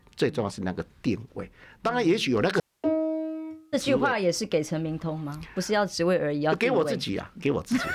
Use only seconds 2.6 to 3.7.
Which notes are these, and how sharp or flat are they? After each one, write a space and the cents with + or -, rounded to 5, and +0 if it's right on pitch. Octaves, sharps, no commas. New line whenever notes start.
D#4 +30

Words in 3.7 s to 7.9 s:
这句话也是给陈明通吗？不是要职位而已，要给我自己啊，给我自己。